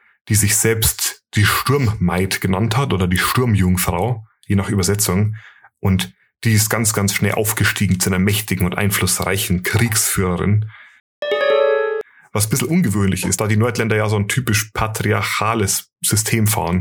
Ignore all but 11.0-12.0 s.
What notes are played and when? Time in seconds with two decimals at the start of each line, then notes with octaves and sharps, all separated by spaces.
11.22 D5
11.32 G#4
11.41 C#5
11.50 A4